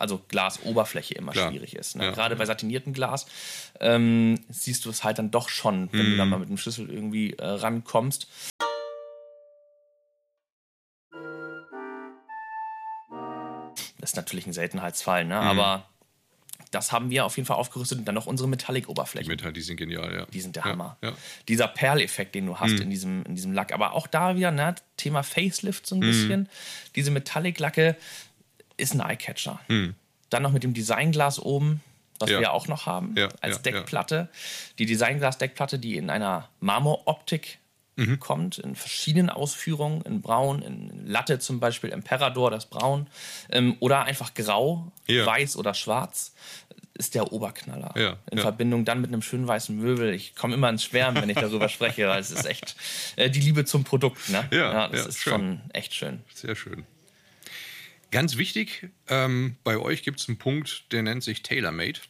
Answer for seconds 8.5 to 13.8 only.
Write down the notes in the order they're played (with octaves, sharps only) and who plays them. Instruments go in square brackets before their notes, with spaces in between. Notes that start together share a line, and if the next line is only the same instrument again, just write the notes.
[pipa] A#4 D5
[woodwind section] F2 D#3 E4 F6
A3 C4 D4 D#4 G4
A5
D#2 C3 A#3 B3 D#4 A#5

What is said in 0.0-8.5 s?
also Glasoberfläche immer Klar. schwierig ist. Ne? Ja. Gerade bei satiniertem Glas ähm, siehst du es halt dann doch schon, wenn Mhm. du dann mal mit dem Schlüssel irgendwie äh, rankommst.